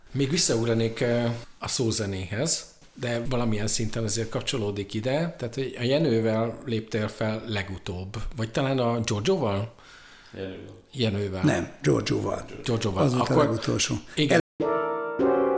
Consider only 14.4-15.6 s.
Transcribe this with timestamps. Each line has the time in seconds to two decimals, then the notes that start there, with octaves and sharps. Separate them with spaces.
14.60 E4 A4 A#4 D5
15.19 C#4 F#4 G4 B4 C5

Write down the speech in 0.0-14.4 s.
Még visszaugranék eh, a szózenéhez, de valamilyen szinten azért kapcsolódik ide. Tehát a Jenővel léptél fel legutóbb, vagy talán a Giorgioval? Jenővel. Jenővel. Nem, Giorgioval. Giorgioval. Az volt Akkor, a legutolsó. Igen.